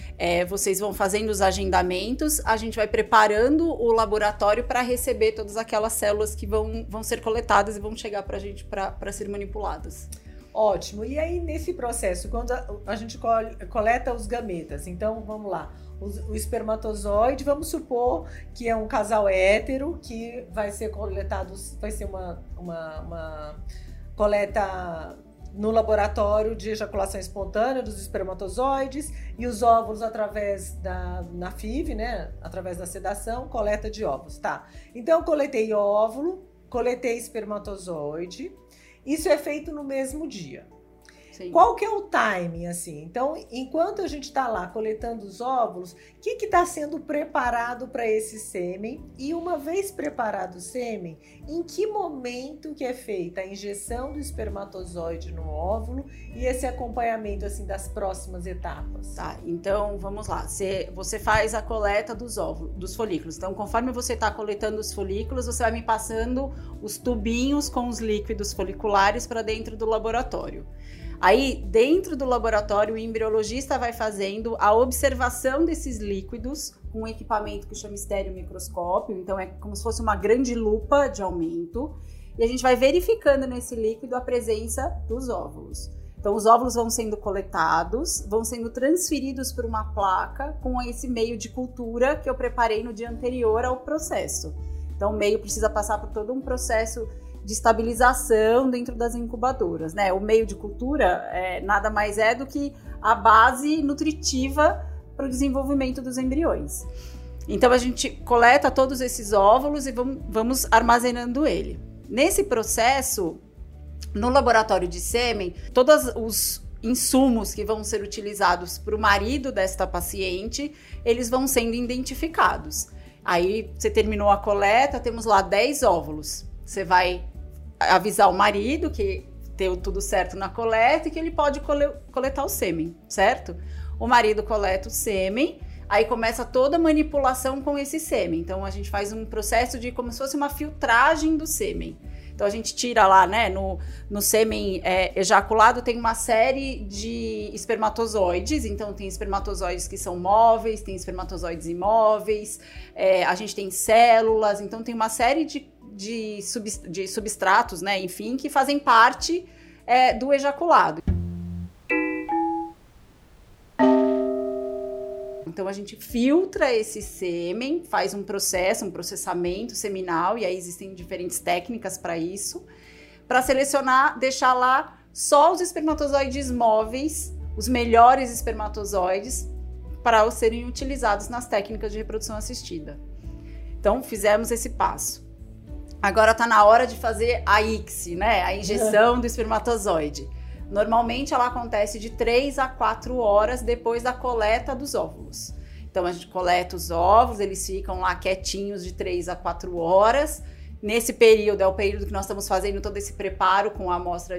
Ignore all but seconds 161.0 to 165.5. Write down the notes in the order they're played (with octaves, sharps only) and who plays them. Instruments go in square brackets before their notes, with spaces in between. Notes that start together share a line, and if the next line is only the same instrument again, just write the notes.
[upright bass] F2
[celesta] D#4 F#4 B4 B6 D7 E7
E4 G#5
[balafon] C4 A5 [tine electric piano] G4 D#5 E5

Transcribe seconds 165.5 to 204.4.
Então a gente filtra esse sêmen, faz um processo, um processamento seminal, e aí existem diferentes técnicas para isso, para selecionar, deixar lá só os espermatozoides móveis, os melhores espermatozoides, para serem utilizados nas técnicas de reprodução assistida. Então fizemos esse passo. Agora está na hora de fazer a ICSI, né? A injeção do espermatozoide. Normalmente ela acontece de 3 a 4 horas depois da coleta dos óvulos. Então a gente coleta os óvulos, eles ficam lá quietinhos de 3 a 4 horas. Nesse período é o período que nós estamos fazendo todo esse preparo com a amostra